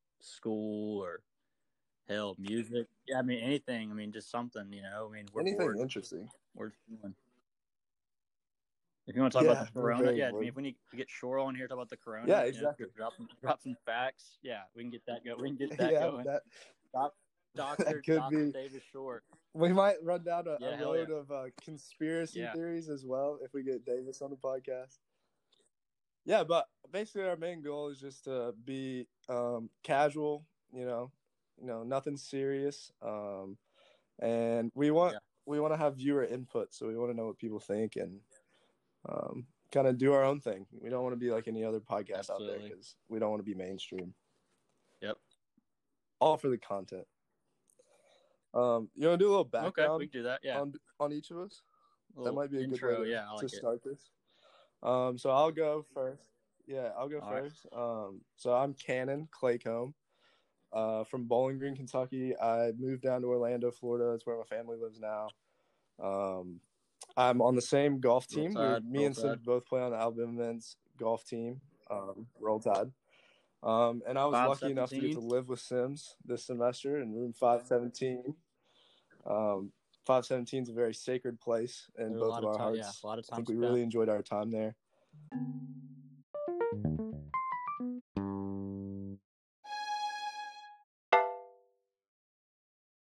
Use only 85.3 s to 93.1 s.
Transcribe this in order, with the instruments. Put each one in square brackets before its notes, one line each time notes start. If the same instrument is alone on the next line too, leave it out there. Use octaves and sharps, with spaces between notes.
[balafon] D3 B3 C4
[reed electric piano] D5
F4
A#4
G#2
D#2
A3
D2
C6
B5
D6
B3
[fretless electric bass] G2
[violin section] G#5
[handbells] G4 B4 E5 F5 A5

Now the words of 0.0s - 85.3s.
school or hell, music. Yeah, I mean, anything. I mean, just something, you know. I mean, we're anything bored. interesting? We're chilling. If you want to talk Yeah, about the corona, yeah. I mean, if we need to get Shore on here, talk about the corona. Yeah, you know, exactly. drop some, drop some facts. Yeah, we can get that going. We can get that yeah, going. that Doc, Doctor could Doctor be. Davis Shore. we might run down a, Yeah, a hell road yeah. of uh, conspiracy theories as well if we get Davis on the podcast. Yeah, but basically our main goal is just to be um, casual, you know, you know, nothing serious, um, and we want we want to have viewer input, so we want to know what people think and um, kind of do our own thing. We don't want to be like any other podcast out there because we don't want to be mainstream. Yep. All for the content. Um, you want to do a little background? Okay, we can do that. Yeah, on on each of us? That might be a intro. good way to, yeah, like to it. start this. Um, so I'll go first. Yeah, I'll go All right. first. Um, so I'm Cannon Claycomb, uh, from Bowling Green, Kentucky. I moved down to Orlando, Florida. That's where my family lives now. Um, I'm on the same golf team. Tide, me and Sid both play on the Alabama men's golf team. Um, Roll Tide. Um, and I was lucky enough to get to live with Sims this semester in room 517. Um, 517 is a very sacred place in There were a both of of our time- yeah, hearts. a lot of I think times we really enjoyed our time there.